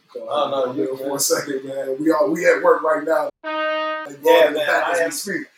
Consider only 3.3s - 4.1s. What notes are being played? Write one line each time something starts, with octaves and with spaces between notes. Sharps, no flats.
D#4